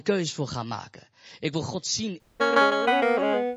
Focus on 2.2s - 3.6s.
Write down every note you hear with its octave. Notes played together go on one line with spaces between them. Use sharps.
A#3 C#4
A#3
G#3 C#4
C#4
A#3
B3 C#4
A#3 B3
F#3 G#3 C#4
B3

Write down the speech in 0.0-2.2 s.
keuzes voor gaan maken. Ik wil God zien